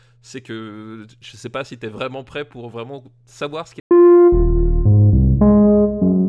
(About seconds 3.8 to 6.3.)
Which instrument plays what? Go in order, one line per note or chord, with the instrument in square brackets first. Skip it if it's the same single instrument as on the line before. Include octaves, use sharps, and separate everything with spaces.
[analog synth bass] F4
D#1
G#2
C2
G#3
F#2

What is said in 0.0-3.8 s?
c'est que je sais pas si tu es vraiment prêt pour vraiment savoir ce qui